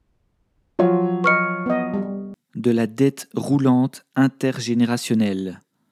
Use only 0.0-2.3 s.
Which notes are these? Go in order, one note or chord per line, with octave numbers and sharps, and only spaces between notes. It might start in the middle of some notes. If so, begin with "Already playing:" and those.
F3 F#3 F4 C#5
B4 D#5 C#6 F6 C#7
B3 D#5
G3